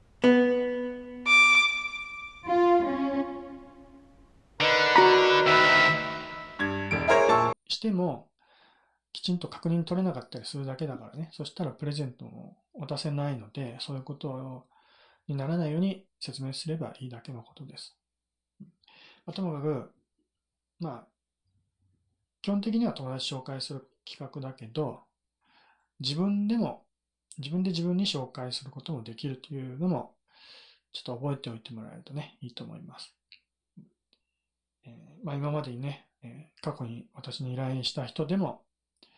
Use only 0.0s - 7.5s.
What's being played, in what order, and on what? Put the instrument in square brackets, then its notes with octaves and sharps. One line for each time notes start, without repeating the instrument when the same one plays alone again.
[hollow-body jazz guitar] B3
[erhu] D6
[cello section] F4
C#4
[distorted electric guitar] D3 [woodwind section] D#4 A#4 B4
[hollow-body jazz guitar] F#4 A#5 B5
[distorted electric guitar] D2 D#3 [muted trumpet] E5
[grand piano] G2 G#6
E1 E2 D7
E4 G#4 A#4 C5 C#5
A#2 A5 C#6 E6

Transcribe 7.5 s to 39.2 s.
しても、きちんと確認取れなかったりするだけだからね。そしたらプレゼントも渡せないので、そういうことにならないように説明すればいいだけのことです。まあ、ともかく、まあ、基本的には友達紹介する企画だけど、自分でも、自分で自分に紹介することもできるというのも、ちょっと覚えておいてもらえるとね、いいと思います。えー、まあ今までにね、えー、過去に私に依頼した人でも、